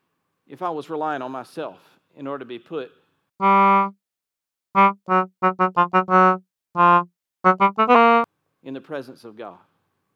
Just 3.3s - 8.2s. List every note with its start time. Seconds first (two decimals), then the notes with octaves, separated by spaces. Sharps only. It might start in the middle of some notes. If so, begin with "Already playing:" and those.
3.42 G3
4.76 G3
5.09 F#3
5.43 F#3
5.60 F#3
5.77 F3
5.94 F#3
6.10 F#3
6.77 F3
7.45 F#3
7.61 G3
7.78 A3
7.89 B3
7.95 A#3